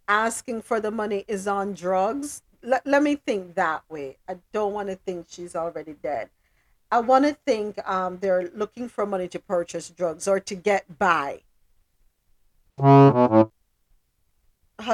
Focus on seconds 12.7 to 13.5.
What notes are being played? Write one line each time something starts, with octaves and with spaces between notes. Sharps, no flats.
C#3
A2
B2
A2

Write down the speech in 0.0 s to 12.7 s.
asking for the money is on drugs. Let, let me think that way. I don't want to think she's already dead. I want to think um, they're looking for money to purchase drugs or to get by.